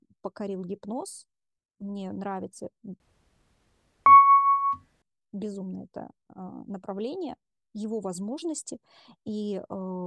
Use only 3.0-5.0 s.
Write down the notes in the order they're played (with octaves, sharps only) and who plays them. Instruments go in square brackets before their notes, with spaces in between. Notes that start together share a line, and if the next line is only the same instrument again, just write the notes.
[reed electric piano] C#6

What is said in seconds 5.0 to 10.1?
безумно это а, направление, его возможности. И